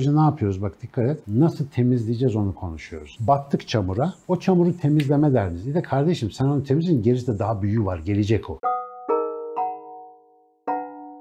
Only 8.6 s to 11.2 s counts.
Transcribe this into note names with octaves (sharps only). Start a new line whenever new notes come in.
B4 F#5 D#6
D#4 G#4 A#4 D#5 A#5
F#5 A#5 B5
D4 B4 E5 F#5 A#5 B5